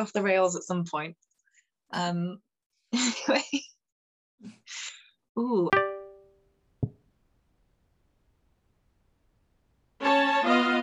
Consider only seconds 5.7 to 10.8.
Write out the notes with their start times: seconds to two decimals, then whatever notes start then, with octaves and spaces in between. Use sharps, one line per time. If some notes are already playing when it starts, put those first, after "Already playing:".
5.73 G4 D5
10.02 C#4 C#5 A5
10.44 B3 F4 D#5 F5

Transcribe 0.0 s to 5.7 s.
off the rails at some point. Um, anyway. Ooh,